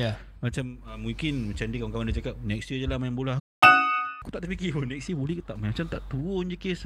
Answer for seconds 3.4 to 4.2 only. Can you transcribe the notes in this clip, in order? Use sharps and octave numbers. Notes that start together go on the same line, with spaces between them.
F#5 D#6 F#6 E7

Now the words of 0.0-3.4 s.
Yeah. Macam uh, Mungkin Macam dia kawan-kawan dia cakap Next year je lah main bola.